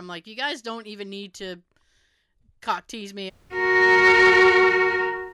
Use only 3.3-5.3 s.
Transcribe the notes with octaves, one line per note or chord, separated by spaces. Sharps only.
F#4 A#4